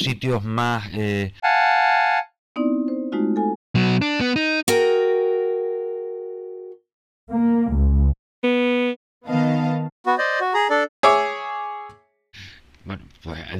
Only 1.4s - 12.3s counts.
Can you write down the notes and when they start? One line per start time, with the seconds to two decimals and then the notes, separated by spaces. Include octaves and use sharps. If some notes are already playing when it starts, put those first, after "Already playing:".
1.43 F5 F#5 G#5 A5
2.56 B3 C4 D#4 E4 D5
2.88 C5
3.12 G#3 A3 D#4 F4 F#4
3.36 A4 G#5
3.75 B2 F#3
4.01 D4
4.21 B3
4.36 D#4
4.68 F#4 G#4 A#4 G5
7.32 A#3
7.74 C#2
8.44 B3
9.27 D#3 B3 D#5 F5 A5
10.06 B3 F#4
10.18 C5 D5 D#5
10.40 F#4
10.54 G#4 A#5
10.70 D4 A4 D5
11.03 G#4 C#5 E5 D6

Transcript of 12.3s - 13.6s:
bueno, pues